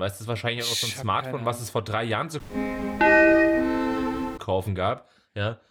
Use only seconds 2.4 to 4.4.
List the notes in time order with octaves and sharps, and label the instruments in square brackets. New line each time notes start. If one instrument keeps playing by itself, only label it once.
[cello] G#3 C4
[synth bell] E4 [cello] G4 D#5
[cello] C4 A4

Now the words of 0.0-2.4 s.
Weißt du, das ist wahrscheinlich auch so ein Smartphone, was es vor drei Jahren zu